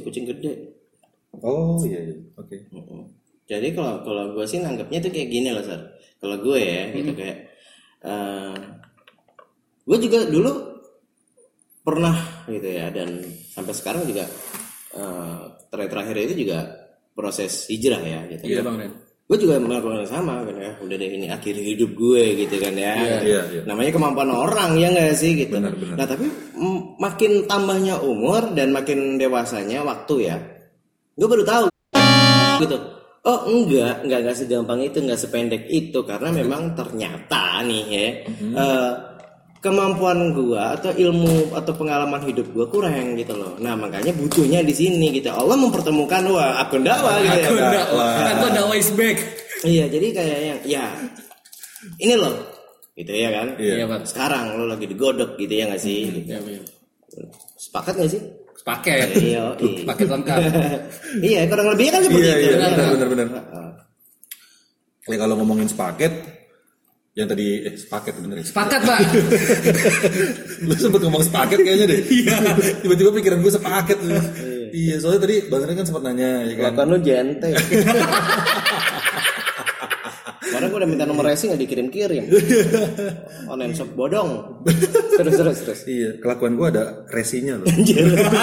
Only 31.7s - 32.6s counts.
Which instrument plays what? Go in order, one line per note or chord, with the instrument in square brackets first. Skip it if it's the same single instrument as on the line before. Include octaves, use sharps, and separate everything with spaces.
[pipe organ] B2 G#3 C4 [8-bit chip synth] C#4 [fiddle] D5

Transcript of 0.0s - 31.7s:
kucing gede Oh iya iya. Oke. Mm-mm. Jadi kalau kalau gue sih nanggapnya tuh kayak gini loh, Sar. Kalau gue ya, gitu kayak eh gue juga dulu pernah gitu ya dan sampai sekarang juga eh terakhir terakhir itu juga proses hijrah ya gitu. Iya bang Ren. Gue juga melakukan yang sama kan ya. Udah deh ini akhir hidup gue gitu kan ya. Iya, iya. Namanya kemampuan orang ya nggak sih gitu. Benar, benar. Nah tapi makin tambahnya umur dan makin dewasanya waktu ya, gue baru tahu